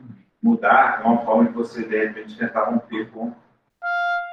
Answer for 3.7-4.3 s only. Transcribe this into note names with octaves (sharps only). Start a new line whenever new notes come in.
F5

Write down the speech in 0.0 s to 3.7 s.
Mudar é uma forma de você, de repente, tentar romper com,